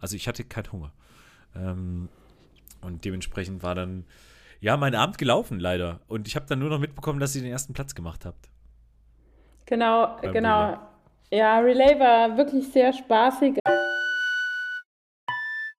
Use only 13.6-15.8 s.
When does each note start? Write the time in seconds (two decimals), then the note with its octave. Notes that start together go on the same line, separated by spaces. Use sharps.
13.66 F4 D5 G5 F#6
15.28 B5 A6